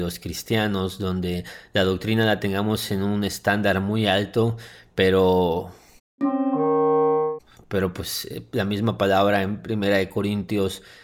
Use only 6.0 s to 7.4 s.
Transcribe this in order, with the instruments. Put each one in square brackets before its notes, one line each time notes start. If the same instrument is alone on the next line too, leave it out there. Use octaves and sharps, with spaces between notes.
[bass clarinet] C4 [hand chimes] C#4
[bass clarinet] D#3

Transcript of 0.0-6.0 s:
los cristianos donde la doctrina la tengamos en un estándar muy alto, pero,